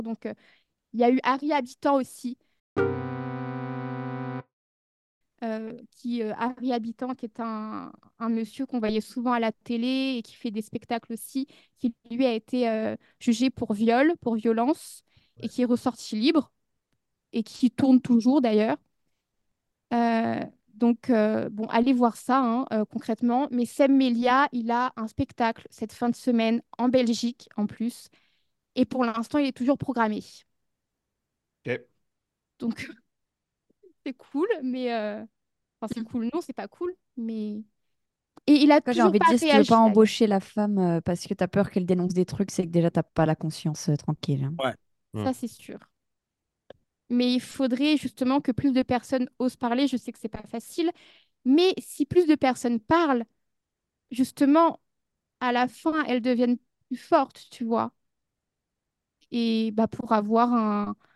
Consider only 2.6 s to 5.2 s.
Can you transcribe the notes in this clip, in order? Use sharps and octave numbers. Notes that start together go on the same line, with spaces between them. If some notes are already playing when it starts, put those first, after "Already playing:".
G2 C3 B3 G4 A#4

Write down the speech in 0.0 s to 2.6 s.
Donc, euh, il y a eu Harry Habitant aussi,